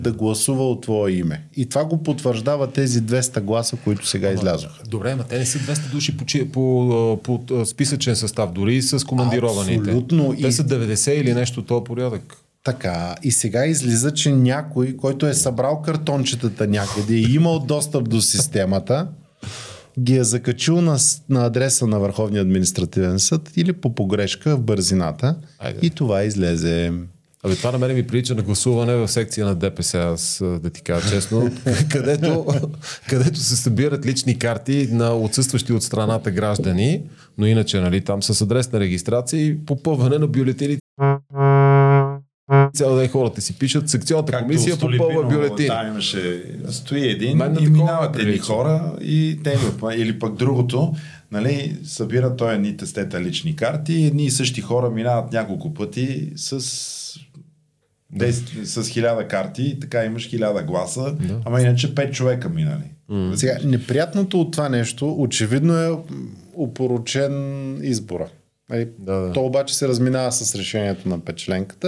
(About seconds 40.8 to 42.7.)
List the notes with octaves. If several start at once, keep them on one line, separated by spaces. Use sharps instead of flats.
C#3
C#3
C#3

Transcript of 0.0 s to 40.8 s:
да гласува от твое име. И това го потвърждава тези 200 гласа, които сега излязоха. Добре, но те не са 200 души по, по, по, по списъчен състав, дори и с командированите. Абсолютно. Те са 90 или нещо този порядък. Така, и сега излиза, че някой, който е събрал картончетата някъде и имал достъп до системата, ги е закачил на, на адреса на Върховния административен съд или по погрешка в бързината Айде. и това излезе. Абе, това на мен ми прилича на гласуване в секция на ДПС, аз да ти кажа честно, където, където се събират лични карти на отсъстващи от страната граждани, но иначе нали, там с адрес на регистрация и попълване на бюлетини